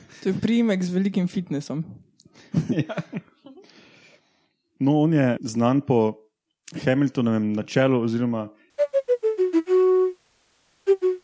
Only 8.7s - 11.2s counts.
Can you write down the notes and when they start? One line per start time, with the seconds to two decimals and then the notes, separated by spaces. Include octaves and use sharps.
8.79 D5
8.93 C#5
9.08 B4
9.23 A4
9.38 F#4
9.53 E4
9.68 F#4
10.87 G4
11.02 F#4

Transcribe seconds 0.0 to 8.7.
To je priimek z velikim fitnessom. No, on je znan po Hamiltonovem načelu oziroma